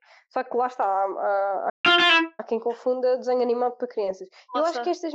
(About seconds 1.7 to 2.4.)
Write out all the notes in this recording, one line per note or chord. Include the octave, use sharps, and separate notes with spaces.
F4
F4
E4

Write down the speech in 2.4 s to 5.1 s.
há quem confunda desenho animado para crianças. Eu Lá acho que estas